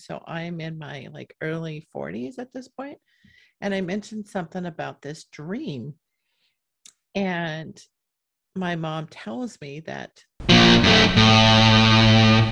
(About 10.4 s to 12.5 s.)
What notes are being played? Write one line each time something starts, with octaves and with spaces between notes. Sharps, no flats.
A#2 F3
F#2 A3
A2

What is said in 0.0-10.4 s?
So I'm in my like early 40s at this point, And I mentioned something about this dream. And my mom tells me that